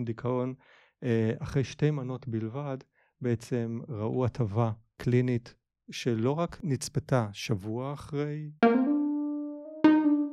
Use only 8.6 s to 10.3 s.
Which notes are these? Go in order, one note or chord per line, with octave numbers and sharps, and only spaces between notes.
A#3
C4
D4
D#4
D#4
D4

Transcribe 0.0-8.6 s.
דיכאון, אה, אחרי שתי מנות בלבד, בעצם ראו הטבה קלינית שלא רק נצפתה שבוע אחרי